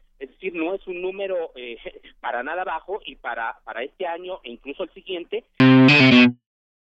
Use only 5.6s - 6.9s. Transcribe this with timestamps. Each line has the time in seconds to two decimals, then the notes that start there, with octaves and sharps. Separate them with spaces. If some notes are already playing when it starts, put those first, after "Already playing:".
Already playing: C3
5.88 D3
6.00 C3
6.12 B2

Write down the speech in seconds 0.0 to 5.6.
es decir, no es un número eh, para nada bajo y para, para este año e incluso el siguiente